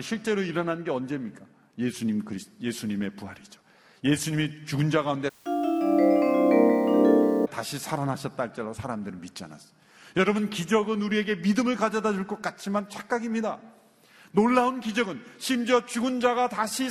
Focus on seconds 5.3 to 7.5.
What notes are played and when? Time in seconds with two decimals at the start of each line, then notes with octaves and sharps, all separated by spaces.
5.46 D4 F4 F5
5.63 E4 F4 E5
5.81 G3 D4 D5
5.99 G3 C5
6.10 D5
6.16 D4
6.22 C4 C5
6.34 F4
6.51 G3 A#3 A#4
6.69 G3
6.88 D4
6.94 G4
7.05 F4 A4
7.22 G3